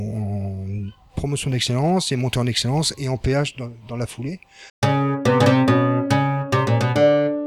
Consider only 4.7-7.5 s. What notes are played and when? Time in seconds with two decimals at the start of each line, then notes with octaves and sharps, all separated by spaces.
4.83 C#3 C#4
5.25 C3 B3
5.40 C#3
5.46 C3 C4
5.68 B2 C#4
6.10 C#3
6.52 C3
6.67 A#2
6.81 B2
6.95 D3 D4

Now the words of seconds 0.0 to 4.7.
promotion d'excellence et montée en excellence et en PH dans, dans la foulée.